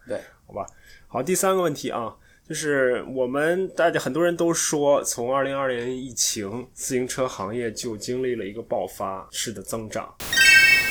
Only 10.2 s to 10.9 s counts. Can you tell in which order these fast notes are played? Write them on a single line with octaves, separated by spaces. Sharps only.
A#6 G6 E7 C#7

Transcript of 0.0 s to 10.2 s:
对，好吧。好，第三个问题啊，就是我们大家很多人都说，从二零二零疫情，自行车行业就经历了一个爆发式的增长。